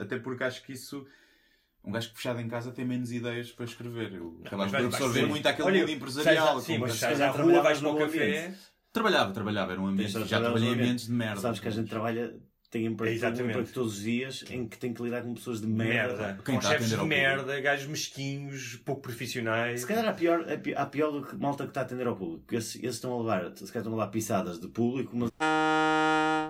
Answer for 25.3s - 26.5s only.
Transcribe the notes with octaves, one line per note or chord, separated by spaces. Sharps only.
D#3